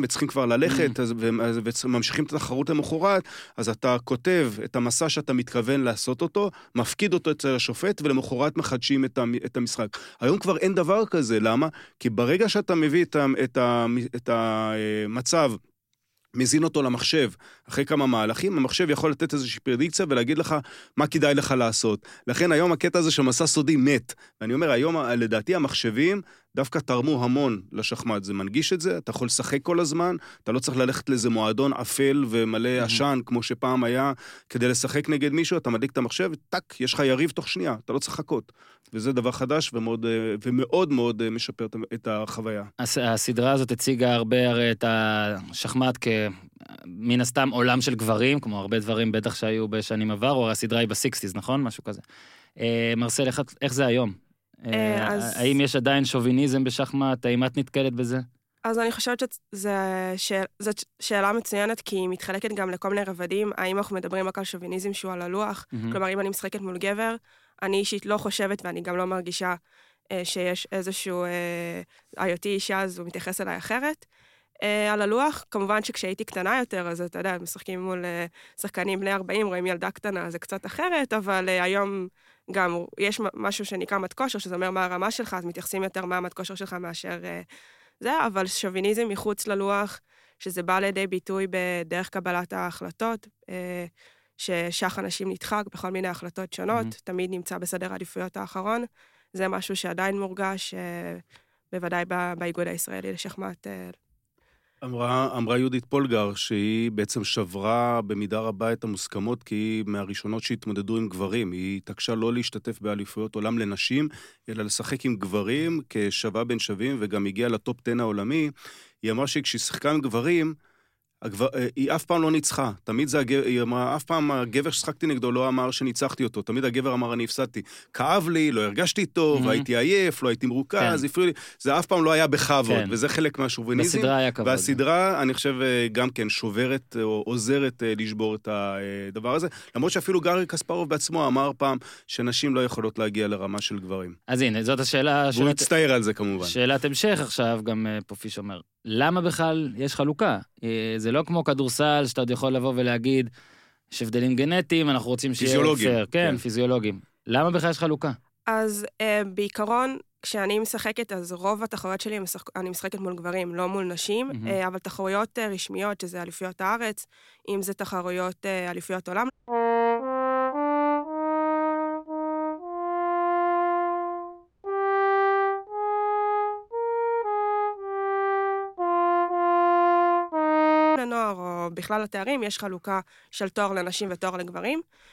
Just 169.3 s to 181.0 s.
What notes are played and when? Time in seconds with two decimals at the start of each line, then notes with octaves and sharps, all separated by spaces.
169.50 A#3
170.02 C4
170.54 D4
171.05 D#4
172.08 D#4
172.60 F4
174.67 G4
175.69 G#4
176.73 A#4
177.24 G#4
177.76 G4
178.80 F4
179.31 F4
180.34 D#4